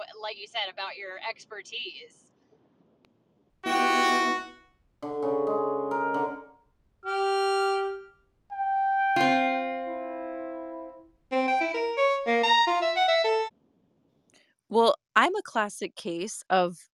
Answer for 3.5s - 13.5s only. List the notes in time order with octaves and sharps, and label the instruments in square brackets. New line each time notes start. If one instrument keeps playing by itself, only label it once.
[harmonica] G#3 G4 G5 [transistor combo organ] B3 E4 [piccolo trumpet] F#4
[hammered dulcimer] D3
C#3
G#3
A#4
D3
[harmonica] G4 F6
[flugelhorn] G5
[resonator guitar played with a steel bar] C4 F4
[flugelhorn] E4
[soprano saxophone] C4
G5
E4
A#4
C#5
A#3
A#5
F4
E5
F#5
E5
A4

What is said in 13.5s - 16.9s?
Well, I'm a classic case of,